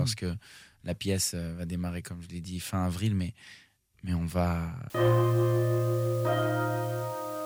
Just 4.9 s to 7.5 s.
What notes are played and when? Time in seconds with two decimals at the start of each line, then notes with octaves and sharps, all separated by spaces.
4.94 A#2 F4 C5 D5 D#5
6.25 D#4 D#5 F5